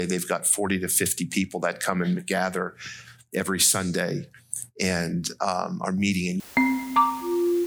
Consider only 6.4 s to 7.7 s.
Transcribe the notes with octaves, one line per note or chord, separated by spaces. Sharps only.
C4
A#5 D6
F4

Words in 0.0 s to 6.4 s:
they've got 40 to 50 people that come and gather every Sunday and um, are meeting and